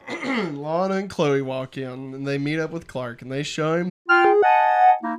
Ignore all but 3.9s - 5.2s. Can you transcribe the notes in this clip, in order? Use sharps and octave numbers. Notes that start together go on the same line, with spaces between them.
F4 G5 F6
G#4
D#5 F#5 G#5 A5
A#3 D#4 E4